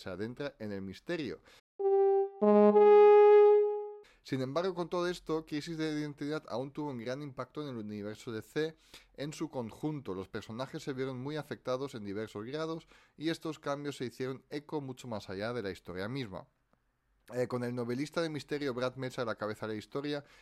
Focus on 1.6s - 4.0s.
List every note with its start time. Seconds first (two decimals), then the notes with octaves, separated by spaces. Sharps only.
1.80 G4
2.42 G#3
2.73 G#4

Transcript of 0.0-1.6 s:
se adentra en el misterio.